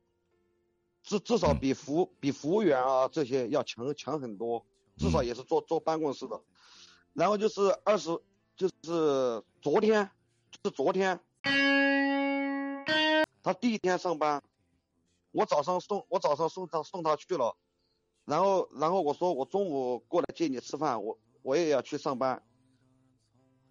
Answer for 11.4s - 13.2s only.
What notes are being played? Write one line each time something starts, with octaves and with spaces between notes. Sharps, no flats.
C#4
D#4